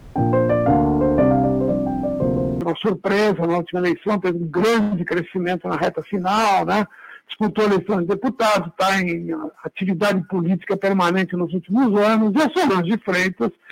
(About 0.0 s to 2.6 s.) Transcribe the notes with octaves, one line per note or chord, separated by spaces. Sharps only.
A#2 F3 A#3 D4 G5
C5
D5
D2 D3 A#3 D4 F5
C5
C2 C3 G3 D4 D5
F5
D5
C5
C2 C3 F3 D4 D5
G5
D5
D2 C3 F3 A#3 C5
C5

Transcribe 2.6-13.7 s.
uma surpresa na última eleição, teve um grande crescimento na reta final, né? disputou eleições de deputado, está em atividade política permanente nos últimos anos, e a Solange Freitas,